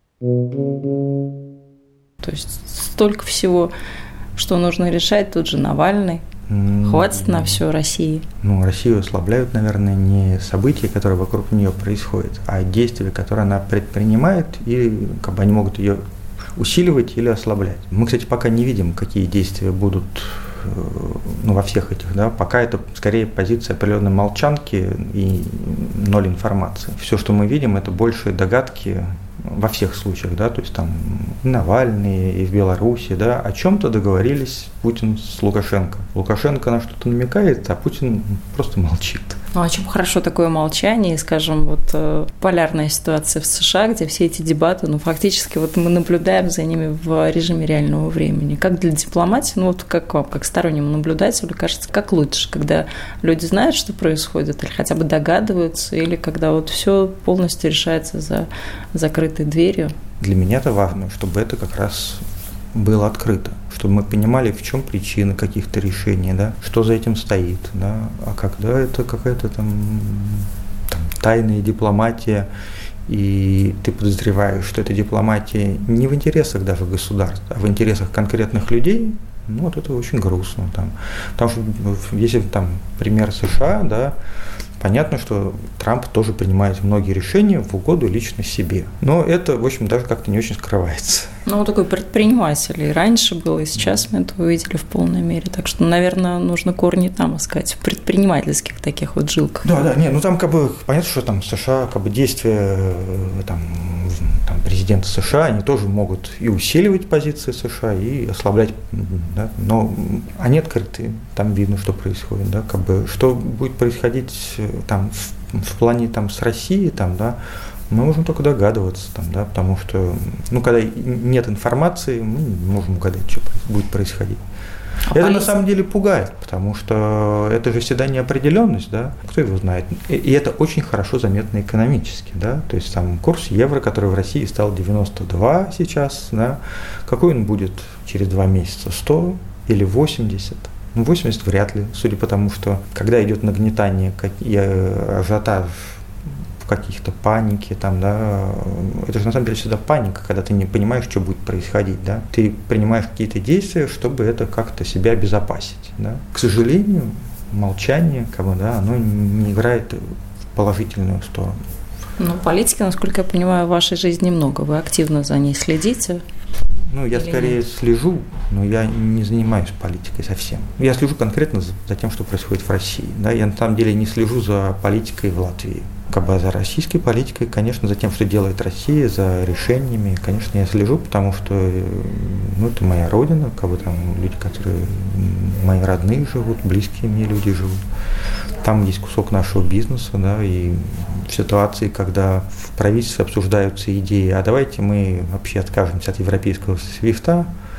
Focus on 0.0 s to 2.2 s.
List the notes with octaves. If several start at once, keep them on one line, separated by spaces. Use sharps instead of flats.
B2
C#3
C#3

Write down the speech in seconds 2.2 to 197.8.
То есть столько всего, что нужно решать, тут же Навальный. Хватит на все России. Ну, Россию ослабляют, наверное, не события, которые вокруг нее происходят, а действия, которые она предпринимает, и как бы они могут ее усиливать или ослаблять. Мы, кстати, пока не видим, какие действия будут э, ну, во всех этих, да, пока это скорее позиция определенной молчанки и ноль информации. Все, что мы видим, это больше догадки во всех случаях, да, то есть там Навальный и в Беларуси, да, о чем-то договорились Путин с Лукашенко. Лукашенко на что-то намекает, а Путин просто молчит. Ну, чем хорошо такое молчание, скажем, вот э, полярная ситуация в США, где все эти дебаты, ну, фактически вот мы наблюдаем за ними в режиме реального времени. Как для дипломатии, ну, вот как вам, как стороннему наблюдателю, кажется, как лучше, когда люди знают, что происходит, или хотя бы догадываются, или когда вот все полностью решается за закрытой дверью? Для меня это важно, чтобы это как раз было открыто, чтобы мы понимали, в чем причина каких-то решений, да, что за этим стоит, да, а когда это какая-то там, там тайная дипломатия, и ты подозреваешь, что эта дипломатия не в интересах даже государства, а в интересах конкретных людей, ну вот это очень грустно. Там. Потому что если там пример США, да, Понятно, что Трамп тоже принимает многие решения в угоду лично себе. Но это, в общем, даже как-то не очень скрывается. Ну, он такой предприниматель. И раньше было, и сейчас мы это увидели в полной мере. Так что, наверное, нужно корни там искать, в предпринимательских таких вот жилках. Да, да, нет, ну там как бы понятно, что там США, как бы действия э, там, там, президента США, они тоже могут и усиливать позиции США, и ослаблять, да, но они открыты, там видно, что происходит, да, как бы, что будет происходить э, там в, в плане там с Россией, там, да, мы можем только догадываться, там, да, потому что, ну, когда нет информации, мы не можем угадать, что будет происходить. А это на самом деле пугает, потому что это же всегда неопределенность, да, кто его знает. И, и это очень хорошо заметно экономически, да, то есть там курс евро, который в России стал 92 сейчас, да, какой он будет через два месяца, 100 или 80? Ну, 80 вряд ли, судя по тому, что когда идет нагнетание и э, ажиотаж каких-то паники, там, да, это же на самом деле всегда паника, когда ты не понимаешь, что будет происходить, да, ты принимаешь какие-то действия, чтобы это как-то себя обезопасить, да. К сожалению, молчание, как бы, да, оно не играет в положительную сторону. Ну, политики, насколько я понимаю, в вашей жизни много. Вы активно за ней следите. Ну, я Или скорее нет? слежу, но я не занимаюсь политикой совсем. Я слежу конкретно за, за тем, что происходит в России. Да? Я на самом деле не слежу за политикой в Латвии как бы за российской политикой, конечно, за тем, что делает Россия, за решениями, конечно, я слежу, потому что ну, это моя родина, как бы там люди, которые мои родные живут, близкие мне люди живут. Там есть кусок нашего бизнеса, да, и в ситуации, когда в правительстве обсуждаются идеи, а давайте мы вообще откажемся от европейского свифта,